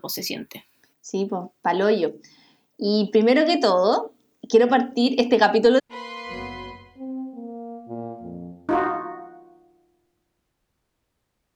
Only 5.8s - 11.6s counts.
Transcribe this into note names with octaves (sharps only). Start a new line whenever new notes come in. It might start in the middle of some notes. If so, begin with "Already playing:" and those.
A#3 B4 C6
F#1 F#3 B3
C4
A#3
A#2
F2
D#4 F4 F#4